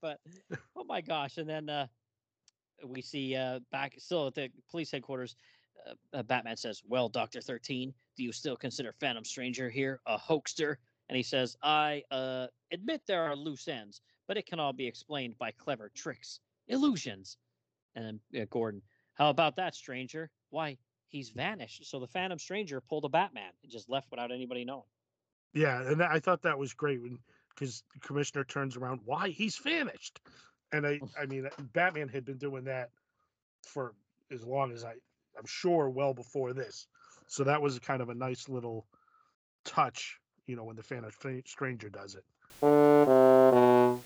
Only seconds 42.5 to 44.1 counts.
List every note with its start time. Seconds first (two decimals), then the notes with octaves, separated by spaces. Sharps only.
42.63 D3
43.07 C3
43.52 B2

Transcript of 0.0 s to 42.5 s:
But oh my gosh! And then uh, we see uh, back still at the police headquarters. Uh, uh, Batman says, "Well, Doctor Thirteen, do you still consider Phantom Stranger here a hoaxster?" And he says, "I uh, admit there are loose ends, but it can all be explained by clever tricks, illusions." And uh, Gordon, how about that, stranger? Why, he's vanished. So the Phantom Stranger pulled a Batman and just left without anybody knowing. Yeah, and I thought that was great when because commissioner turns around, why he's vanished, and I I mean Batman had been doing that for as long as I I'm sure well before this, so that was kind of a nice little touch, you know, when the Phantom Stra- Stranger does it.